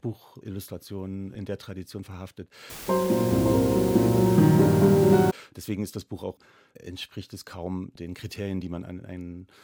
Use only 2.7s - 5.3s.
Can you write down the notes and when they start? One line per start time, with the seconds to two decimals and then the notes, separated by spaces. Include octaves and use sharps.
2.88 F#3 C5
3.10 A#2
3.31 C2
3.46 C5
3.52 C2 A#4
3.74 F#3
3.95 A#2
4.17 F#3
4.38 D#3
4.59 G2
4.80 G2 G4
5.02 F#3
5.12 F#4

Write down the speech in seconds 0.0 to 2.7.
Buchillustration in der Tradition verhaftet.